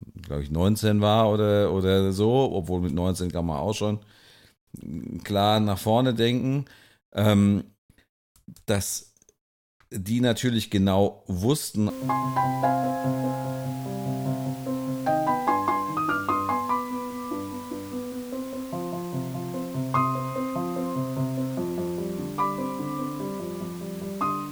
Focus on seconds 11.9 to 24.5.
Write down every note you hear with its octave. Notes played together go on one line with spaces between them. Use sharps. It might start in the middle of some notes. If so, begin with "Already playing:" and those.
Already playing: C4
C3
G#5 C6
C3
G5 B5
C3
C4 F5 G#5
C4
C3
C4
C3
C3
G3
C3
C3
C3
C4
C3
D#3 D#5 G5
B3 G5 B5
G2 G#5 C6
G2 G#5 C6
D#3
D#6
G2 D6 F6
G2 C6 D#6
B3 G#5 C6
B3 B5 D6
B3
B3
G2
B3
G2
B3
B3
C4
C4
F3
F3
C3
F3
C4
C3
C3 C6 D#6
C4
C4
F3
C4
C3
C3
C4
F2
F2
G3
D3
G3 B5 D6
C4
D3
C4
G3
F2
F2
G3
G3
D3 C6 D#6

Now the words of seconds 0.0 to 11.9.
glaube ich, 19 war oder, oder so, obwohl mit 19 kann man auch schon klar nach vorne denken, ähm, dass die natürlich genau wussten,